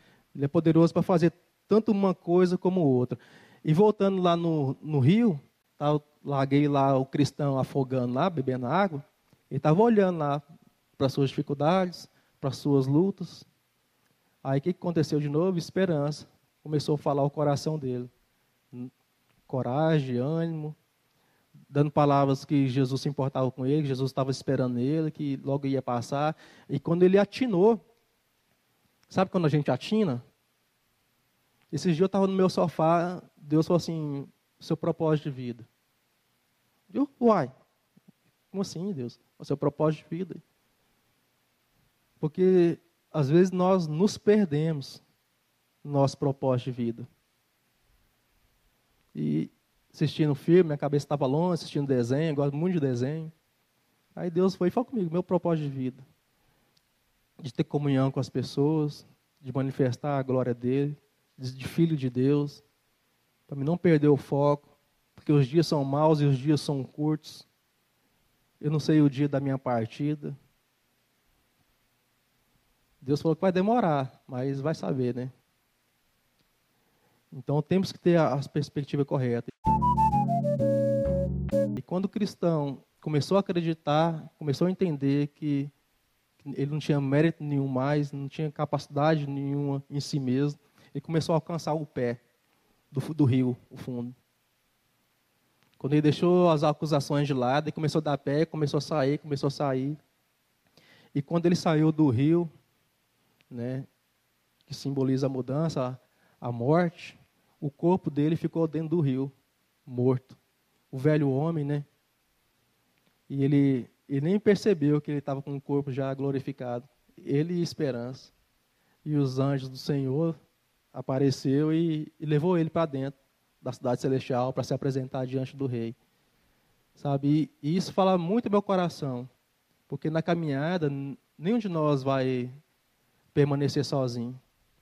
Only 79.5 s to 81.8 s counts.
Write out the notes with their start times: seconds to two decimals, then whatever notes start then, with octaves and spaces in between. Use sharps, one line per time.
79.65 C#2 C#3 F3 A3 A5
79.82 B5
79.97 A5
80.12 C#3 F#3 A3 G#5
80.28 F5
80.43 D5
80.59 B2 A3 D4 C#5
81.05 C#2 C#3 F#3
81.52 B2 G#3 D4 C#5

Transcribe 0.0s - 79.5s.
Ele é poderoso para fazer tanto uma coisa como outra. E voltando lá no, no rio, tá, larguei lá o cristão afogando lá, bebendo água. Ele estava olhando lá para suas dificuldades, para suas lutas. Aí o que aconteceu de novo? Esperança. Começou a falar o coração dele. Coragem, ânimo, dando palavras que Jesus se importava com ele, que Jesus estava esperando ele, que logo ia passar. E quando ele atinou, sabe quando a gente atina? Esses dias eu estava no meu sofá, Deus falou assim, seu propósito de vida. Eu, uai, como assim, Deus? O seu propósito de vida. Porque às vezes nós nos perdemos no nosso propósito de vida. E assistindo filme, minha cabeça estava longe, assistindo desenho, gosto muito de desenho. Aí Deus foi e falou comigo, meu propósito de vida. De ter comunhão com as pessoas, de manifestar a glória dele, de filho de Deus, para não perder o foco, porque os dias são maus e os dias são curtos. Eu não sei o dia da minha partida. Deus falou que vai demorar, mas vai saber, né? Então temos que ter a perspectiva correta.